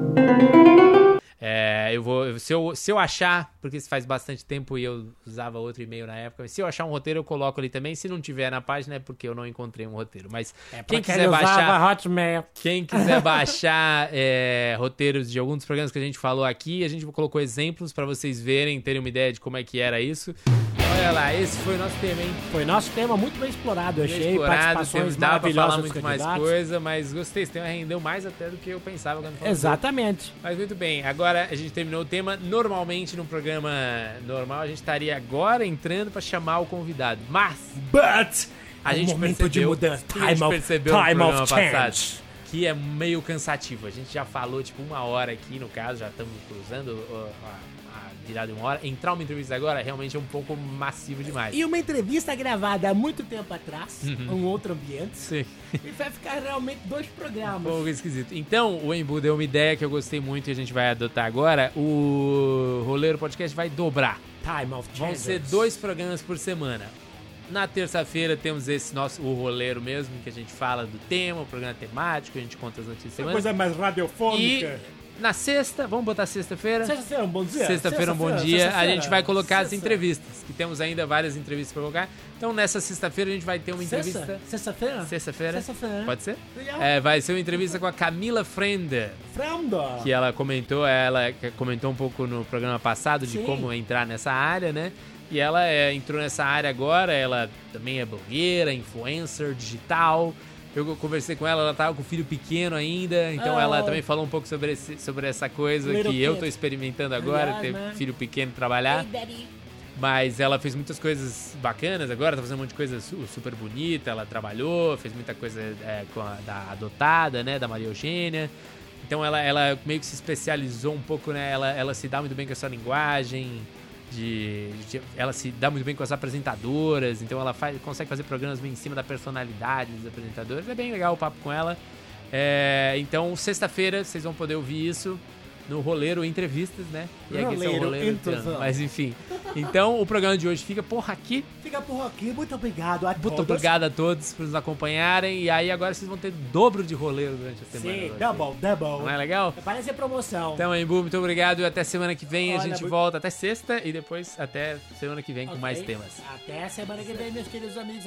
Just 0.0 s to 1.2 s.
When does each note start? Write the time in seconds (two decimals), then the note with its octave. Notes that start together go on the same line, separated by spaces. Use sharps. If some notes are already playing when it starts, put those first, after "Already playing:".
Already playing: C#2 C3 D#3
0.17 C4
0.28 B3
0.40 C4
0.53 E4
0.66 F4
0.78 F#4
0.94 G4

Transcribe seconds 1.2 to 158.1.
É, eu vou. Se eu, se eu achar, porque isso faz bastante tempo e eu usava outro e-mail na época, se eu achar um roteiro, eu coloco ali também. Se não tiver na página, é porque eu não encontrei um roteiro. Mas é quem quiser baixar. Hotmail. Quem quiser baixar é, roteiros de alguns dos programas que a gente falou aqui, a gente colocou exemplos para vocês verem, terem uma ideia de como é que era isso. Olha lá, esse foi o nosso tema, hein? Foi nosso tema muito bem explorado, eu achei. Explorado, participações dava pra falar muito mais coisa, mas gostei. Esse tema rendeu mais até do que eu pensava quando Exatamente. Mas muito bem, agora a gente terminou o tema. Normalmente, num programa normal, a gente estaria agora entrando para chamar o convidado. Mas. But! A gente percebeu, de mudança. Time a gente percebeu time no programa passado que é meio cansativo. A gente já falou, tipo, uma hora aqui, no caso, já estamos cruzando virar de uma hora. Entrar uma entrevista agora realmente é um pouco massivo demais. E uma entrevista gravada há muito tempo atrás, uhum. um outro ambiente. Sim. E vai ficar realmente dois programas. Um pouco esquisito. Então, o Embu deu uma ideia que eu gostei muito e a gente vai adotar agora. O Roleiro Podcast vai dobrar. Time of Vão ser dois programas por semana. Na terça-feira temos esse nosso o roleiro mesmo, que a gente fala do tema, o programa temático, a gente conta as notícias. Uma coisa mais radiofônica. E na sexta, vamos botar sexta-feira? Sexta-feira é um bom dia. Sexta-feira é um bom dia. A gente vai colocar as entrevistas, que temos ainda várias entrevistas para colocar. Então nessa sexta-feira a gente vai ter uma entrevista. Sexta-feira? Sexta-feira. Sexta-feira. Pode ser? É, vai ser uma entrevista com a Camila Frender. Frender. Que ela comentou, ela comentou um pouco no programa passado de Sim. como entrar nessa área, né? E ela é, entrou nessa área agora, ela também é blogueira, influencer digital. Eu conversei com ela, ela tava com o filho pequeno ainda, então oh. ela também falou um pouco sobre, esse, sobre essa coisa Little que kid. eu tô experimentando agora, ter né? filho pequeno trabalhar. Hey, Mas ela fez muitas coisas bacanas agora, tá fazendo um monte de coisa super bonita, ela trabalhou, fez muita coisa é, com a da adotada, né, da Maria Eugênia. Então ela, ela meio que se especializou um pouco, né, ela, ela se dá muito bem com essa linguagem, de, de, ela se dá muito bem com as apresentadoras, então ela faz, consegue fazer programas bem em cima da personalidade dos apresentadores. É bem legal o papo com ela. É, então, sexta-feira vocês vão poder ouvir isso no Roleiro Entrevistas, né? E aqui são Roleiro Mas enfim. Então, o programa de hoje fica por aqui. Fica por aqui. Muito obrigado a Muito todos. obrigado a todos por nos acompanharem. E aí, agora vocês vão ter dobro de roleiro durante a semana. Sim, double, double. Não é legal? Parece promoção. Então, Embu, muito obrigado. E até semana que vem. Olha, a gente muito... volta até sexta e depois até semana que vem okay. com mais temas. Até semana que vem, meus queridos amigos.